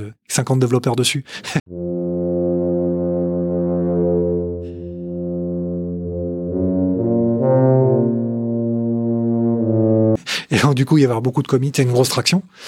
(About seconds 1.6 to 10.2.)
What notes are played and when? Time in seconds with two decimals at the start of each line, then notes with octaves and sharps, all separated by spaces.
1.69 F2
4.76 F2
6.07 F2
6.51 F#2
6.96 A#2
7.39 C3
7.83 A#2
9.58 A2